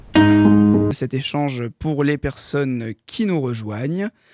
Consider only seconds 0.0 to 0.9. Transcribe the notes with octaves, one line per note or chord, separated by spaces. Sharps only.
G#2 D#4
G#3
G#3